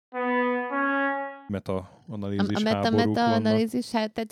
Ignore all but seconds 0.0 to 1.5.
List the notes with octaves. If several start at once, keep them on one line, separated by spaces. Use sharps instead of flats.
B3
C#4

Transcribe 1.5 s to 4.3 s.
meta-analízis a háborúk vannak. meta-analízis, hát, tehát